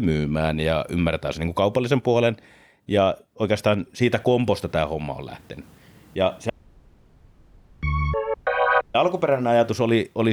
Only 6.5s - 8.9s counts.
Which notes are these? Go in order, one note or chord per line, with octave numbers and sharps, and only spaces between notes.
D2 C#6
A4 C#5
B4 C#5 D#5 F#5 G5